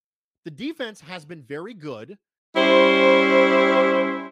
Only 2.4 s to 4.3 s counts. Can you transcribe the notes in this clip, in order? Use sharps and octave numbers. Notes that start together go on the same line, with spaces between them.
G3 C#4 E4 C5